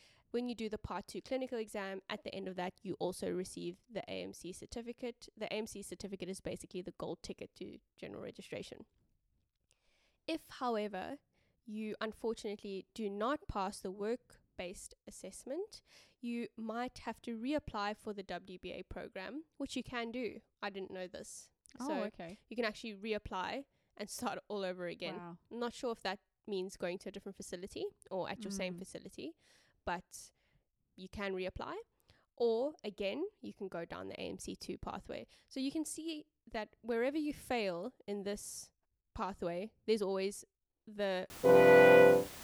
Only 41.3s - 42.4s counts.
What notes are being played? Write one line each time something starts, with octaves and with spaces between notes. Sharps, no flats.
G2 C3 F3 B4